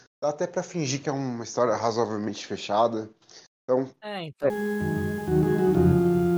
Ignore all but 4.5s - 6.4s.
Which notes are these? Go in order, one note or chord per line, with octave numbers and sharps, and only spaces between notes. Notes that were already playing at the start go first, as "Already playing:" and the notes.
Already playing: G#3 G#4
F#2 D#3
D#2 D#3 F#3 F#4
G#3 G#4
F#3 F#4
D#4
F2 C#3 F3 F4